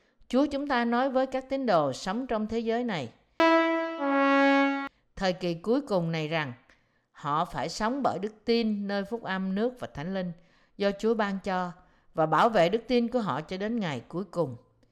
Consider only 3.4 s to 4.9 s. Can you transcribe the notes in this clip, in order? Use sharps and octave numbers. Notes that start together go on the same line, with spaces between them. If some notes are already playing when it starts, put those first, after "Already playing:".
Already playing: E4
C#4